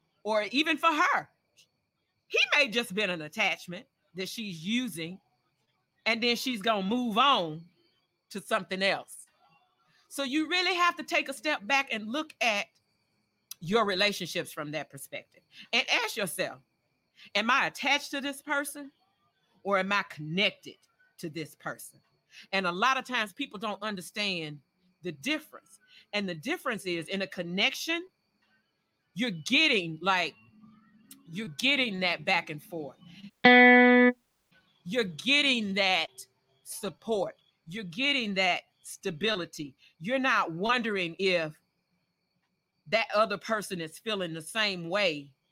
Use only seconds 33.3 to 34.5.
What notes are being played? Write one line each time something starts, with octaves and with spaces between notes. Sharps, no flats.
B3